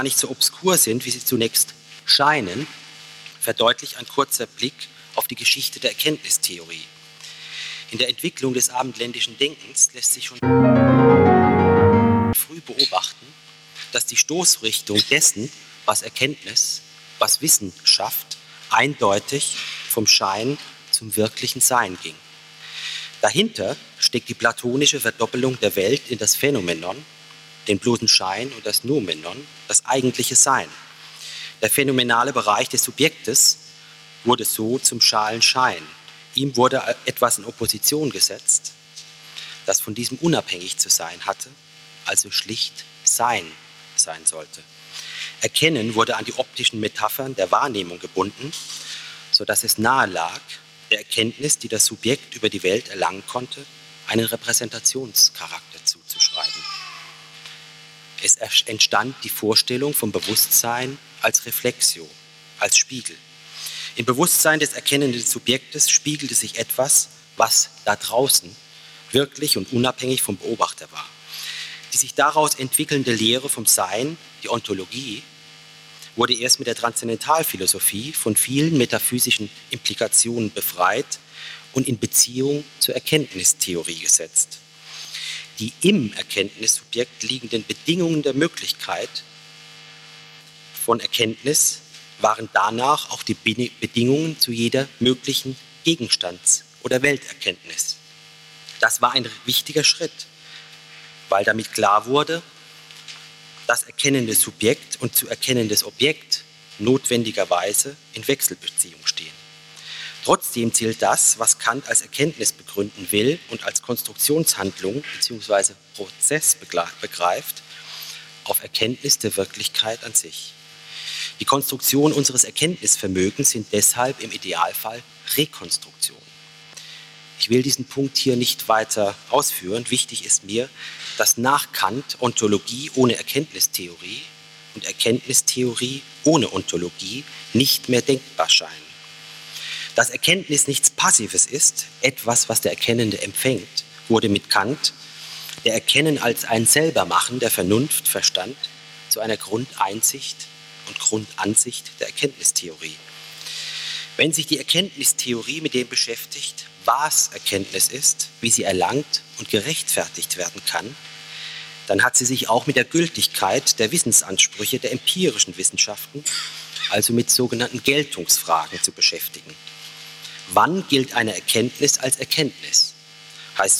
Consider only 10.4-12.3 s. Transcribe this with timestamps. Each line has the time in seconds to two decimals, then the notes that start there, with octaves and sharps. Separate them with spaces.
10.42 C3 A#4
10.60 A#3 D#5
10.75 C3 C#5
10.88 D#3 C5
10.99 A#4
11.09 F#2 G#4
11.26 A#3 F#4
11.42 F#2 G#4
11.59 D#3 A#4
11.76 G#2 A#4
11.93 A#3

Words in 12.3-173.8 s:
früh beobachten, dass die Stoßrichtung dessen, was Erkenntnis, was Wissen schafft, eindeutig vom Schein zum wirklichen Sein ging. Dahinter steckt die platonische Verdoppelung der Welt in das Phänomenon, den bloßen Schein und das Nomenon, das eigentliche Sein. Der phänomenale Bereich des Subjektes wurde so zum schalen Schein. Ihm wurde etwas in Opposition gesetzt, das von diesem unabhängig zu sein hatte, also schlicht Sein sein sollte. Erkennen wurde an die optischen Metaphern der Wahrnehmung gebunden, sodass es nahe lag, der Erkenntnis, die das Subjekt über die Welt erlangen konnte, einen Repräsentationscharakter zuzuschreiben. Es entstand die Vorstellung vom Bewusstsein als Reflexio, als Spiegel. Im Bewusstsein des erkennenden Subjektes spiegelte sich etwas, was da draußen wirklich und unabhängig vom Beobachter war. Die sich daraus entwickelnde Lehre vom Sein, die Ontologie, wurde erst mit der Transzendentalphilosophie von vielen metaphysischen Implikationen befreit und in Beziehung zur Erkenntnistheorie gesetzt. Die im Erkenntnissubjekt liegenden Bedingungen der Möglichkeit von Erkenntnis waren danach auch die Bedingungen zu jeder möglichen Gegenstands- oder Welterkenntnis. Das war ein wichtiger Schritt, weil damit klar wurde, dass erkennendes Subjekt und zu erkennendes Objekt notwendigerweise in Wechselbeziehung stehen. Trotzdem zählt das, was Kant als Erkenntnis begründen will und als Konstruktionshandlung bzw. Prozess begreift, auf Erkenntnis der Wirklichkeit an sich. Die Konstruktion unseres Erkenntnisvermögens sind deshalb im Idealfall Rekonstruktionen. Ich will diesen Punkt hier nicht weiter ausführen. Wichtig ist mir, dass nach Kant Ontologie ohne Erkenntnistheorie und Erkenntnistheorie ohne Ontologie nicht mehr denkbar scheinen. Dass Erkenntnis nichts Passives ist, etwas, was der Erkennende empfängt, wurde mit Kant, der Erkennen als ein Selbermachen der Vernunft, Verstand, zu einer Grundeinsicht und Grundansicht der Erkenntnistheorie. Wenn sich die Erkenntnistheorie mit dem beschäftigt, was Erkenntnis ist, wie sie erlangt und gerechtfertigt werden kann, dann hat sie sich auch mit der Gültigkeit der Wissensansprüche der empirischen Wissenschaften, also mit sogenannten Geltungsfragen zu beschäftigen. Wann gilt eine Erkenntnis als Erkenntnis? Heißt